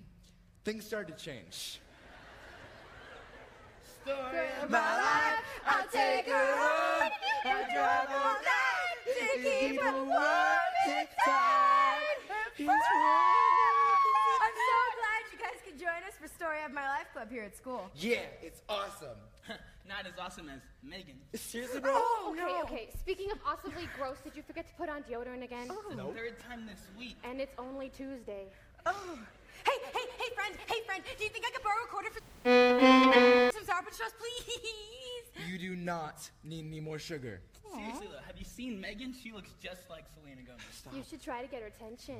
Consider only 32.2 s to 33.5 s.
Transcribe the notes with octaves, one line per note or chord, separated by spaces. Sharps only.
B3
C4
B3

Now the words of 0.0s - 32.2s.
things started to change. Story of my life, I'll take her home. I drive all night to keep her warm inside. He's I'm so glad you guys could join us for Story of My Life Club here at school. Yeah, it's awesome. Not as awesome as Megan. Seriously, bro? Oh, oh, okay, no. okay. Speaking of awesomely gross, did you forget to put on deodorant again? Oh. The third time this week. And it's only Tuesday. Oh. Hey, hey, hey, friend, hey, friend, do you think I could borrow a quarter for